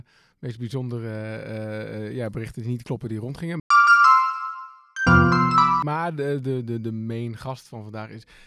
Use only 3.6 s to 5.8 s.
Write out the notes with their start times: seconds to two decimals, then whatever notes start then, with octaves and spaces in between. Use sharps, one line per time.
3.70 D6 F6
3.87 D6 F6
4.04 C6 E6
4.96 G6
5.07 F2 C3 F3 B3 D6 F6
5.32 C6 E6
5.51 E6
5.58 B5 D6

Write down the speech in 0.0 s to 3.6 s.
meest bijzondere ja, berichten die niet kloppen die rondgingen.